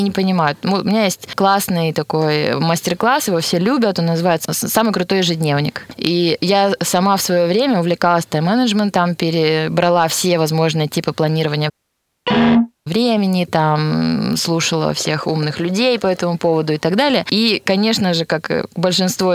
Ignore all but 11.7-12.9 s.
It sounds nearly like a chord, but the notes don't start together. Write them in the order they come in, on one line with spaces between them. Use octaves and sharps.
B4 G#3 G#4 A#3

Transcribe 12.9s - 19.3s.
времени, там слушала всех умных людей по этому поводу и так далее. И, конечно же, как большинство